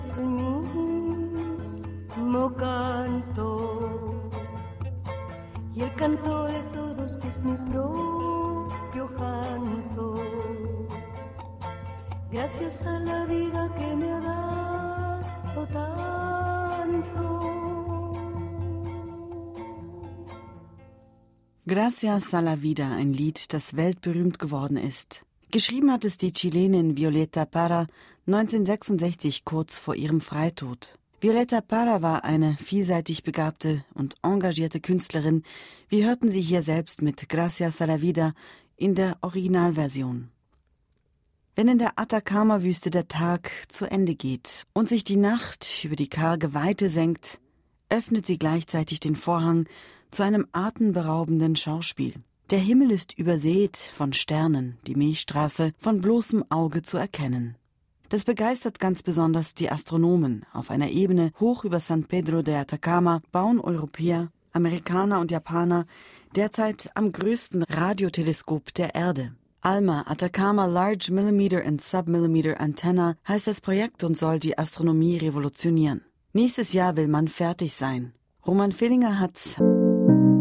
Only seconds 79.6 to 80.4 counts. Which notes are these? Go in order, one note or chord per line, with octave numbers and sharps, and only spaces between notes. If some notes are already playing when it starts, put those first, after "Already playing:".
Already playing: F#3 A#3 D4 A4 C5
C3 G3 C4 D#4